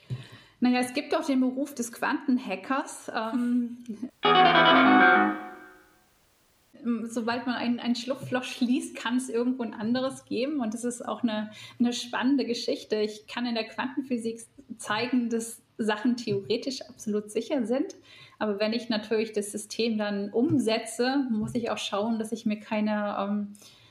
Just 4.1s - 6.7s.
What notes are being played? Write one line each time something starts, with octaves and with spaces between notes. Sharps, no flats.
E2 G#4
F#4
E2
F4
F3 E4
E4
C3
F4
G#2 F#4
F3
G#2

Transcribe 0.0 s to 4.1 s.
Naja, es gibt auch den Beruf des Quantenhackers. Ähm,